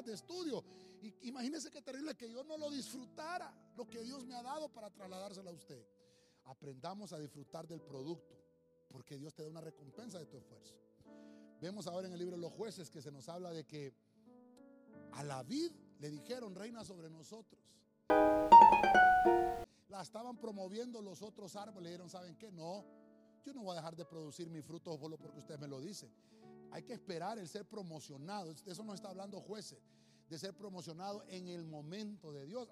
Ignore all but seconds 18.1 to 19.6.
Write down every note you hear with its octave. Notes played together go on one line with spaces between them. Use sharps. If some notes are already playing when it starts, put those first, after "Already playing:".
Already playing: D#4 G#4 B4 G5
A#5
A5
G#5
G5
F#5
F4 A#4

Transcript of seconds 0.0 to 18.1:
de estudio. Y imagínese qué terrible que yo no lo disfrutara, lo que Dios me ha dado para trasladárselo a usted. Aprendamos a disfrutar del producto, porque Dios te da una recompensa de tu esfuerzo. Vemos ahora en el libro de los jueces que se nos habla de que a la vid le dijeron reina sobre nosotros.